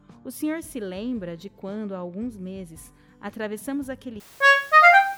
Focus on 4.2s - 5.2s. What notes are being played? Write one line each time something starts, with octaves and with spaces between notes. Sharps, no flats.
C#5
D#5
F5
G5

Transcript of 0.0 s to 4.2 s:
O senhor se lembra de quando, há alguns meses, atravessamos aquele